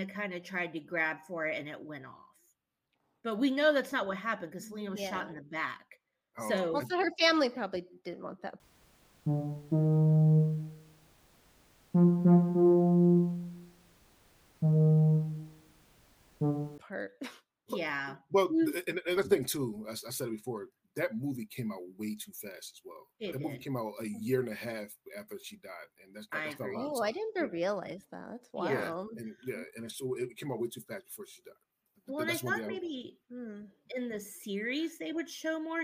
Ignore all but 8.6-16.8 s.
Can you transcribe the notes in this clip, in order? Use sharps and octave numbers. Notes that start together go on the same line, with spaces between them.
D3
D#3
F3
F3
F3
D#3
D3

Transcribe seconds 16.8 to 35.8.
part. Yeah. Well, and, and the thing too, I, I said it before, that movie came out way too fast as well. It that movie came out a year and a half after she died, and that's, I that's not a agree. of Oh, I didn't realize that. That's Yeah, wild. and yeah, and so it came out way too fast before she died. Well, and I thought maybe Hmm. in the series they would show more